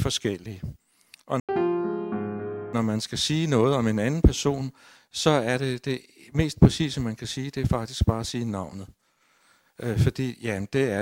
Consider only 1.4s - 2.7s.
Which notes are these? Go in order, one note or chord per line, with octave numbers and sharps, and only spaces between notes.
G4
F3 F4
G#3
G#2
G#3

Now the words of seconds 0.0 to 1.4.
forskellige. Og